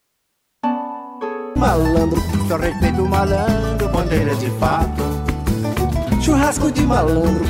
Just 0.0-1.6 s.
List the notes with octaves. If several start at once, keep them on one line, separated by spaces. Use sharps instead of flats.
B3 C#4 D5 A5
G#4 A4 C#5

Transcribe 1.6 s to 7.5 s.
malandro, só respeita o malandro, bandeira de fato. Churrasco de malandro,